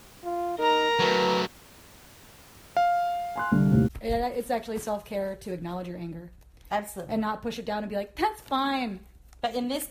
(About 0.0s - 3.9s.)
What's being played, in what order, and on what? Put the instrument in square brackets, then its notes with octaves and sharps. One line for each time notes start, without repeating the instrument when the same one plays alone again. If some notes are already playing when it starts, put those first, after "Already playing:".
[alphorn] F4
[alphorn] D#4 [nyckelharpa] A#4 A#5
[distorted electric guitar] F#3 A3 [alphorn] B4
[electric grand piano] F5
[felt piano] G#5 C6 F#6
C2 D3
D#2 A2 C3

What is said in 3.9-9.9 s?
it, it's actually self care to acknowledge your anger Absolutely. and not push it down and be like, "That's fine." But in this